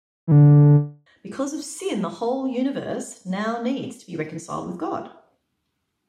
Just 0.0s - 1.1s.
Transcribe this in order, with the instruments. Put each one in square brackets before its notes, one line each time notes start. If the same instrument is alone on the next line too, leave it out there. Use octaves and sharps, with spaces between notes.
[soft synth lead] E3
D3